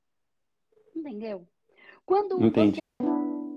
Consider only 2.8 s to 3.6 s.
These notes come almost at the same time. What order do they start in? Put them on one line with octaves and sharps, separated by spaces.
B3 D4 E4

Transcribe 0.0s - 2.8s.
Entendeu? Quando Entendi.